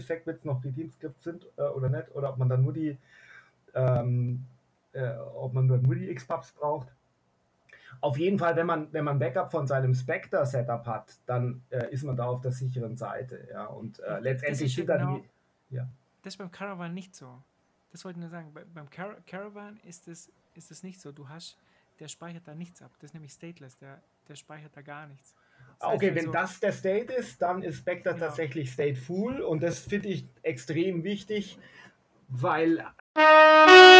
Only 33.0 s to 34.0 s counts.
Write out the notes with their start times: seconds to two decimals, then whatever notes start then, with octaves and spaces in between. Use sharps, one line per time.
33.17 D#4
33.67 F#4